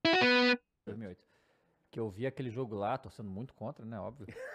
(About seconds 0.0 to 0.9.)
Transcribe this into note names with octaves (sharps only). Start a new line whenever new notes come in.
E4
F#4
B3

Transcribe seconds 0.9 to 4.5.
2008. Que eu vi aquele jogo lá, torcendo muito contra, né, óbvio.